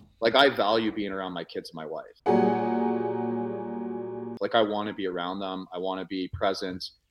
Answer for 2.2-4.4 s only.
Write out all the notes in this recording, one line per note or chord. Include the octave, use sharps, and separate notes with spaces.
A#2 F#3 G3 G#4 F#5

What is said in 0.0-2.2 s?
like I value being around my kids and my wife.